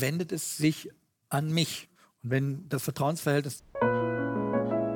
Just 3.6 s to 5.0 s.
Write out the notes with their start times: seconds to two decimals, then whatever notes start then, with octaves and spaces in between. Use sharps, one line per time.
3.75 C#5
3.81 A#2 B4
4.00 E4
4.18 C#4
4.35 G#3
4.53 A#2 C#5
4.71 E4 E5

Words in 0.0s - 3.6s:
wendet es sich an mich. Und wenn das Vertrauensverhältnis